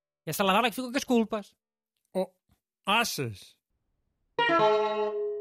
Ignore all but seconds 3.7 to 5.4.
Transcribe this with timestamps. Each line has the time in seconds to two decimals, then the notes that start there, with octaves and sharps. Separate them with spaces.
4.39 A#4
4.49 E4
4.59 G#3